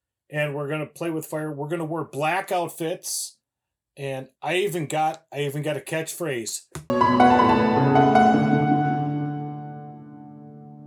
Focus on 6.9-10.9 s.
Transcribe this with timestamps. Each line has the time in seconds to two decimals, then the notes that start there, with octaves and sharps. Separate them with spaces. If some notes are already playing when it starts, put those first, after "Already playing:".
Already playing: B2 C#5
7.01 B2 B5
7.20 B3 F#5
7.30 A5
7.39 A2 B5
7.49 A5
7.58 B3
7.76 C#3
7.95 A3 F#5
8.15 A3 F#5
8.34 D3
8.53 D3
8.71 D3
8.90 D3